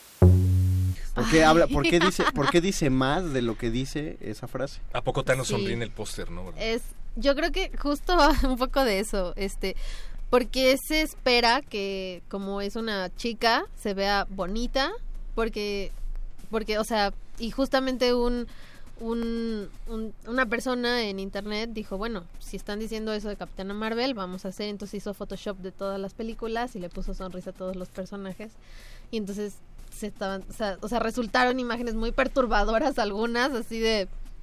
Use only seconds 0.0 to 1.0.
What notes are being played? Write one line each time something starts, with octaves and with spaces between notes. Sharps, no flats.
F#2